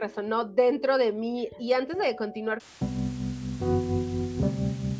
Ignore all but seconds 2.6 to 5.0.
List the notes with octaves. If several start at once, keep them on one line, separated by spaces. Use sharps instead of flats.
C2 C3 G3 B3
G1 F#2 E3 B3 F#4
D2 C3 G3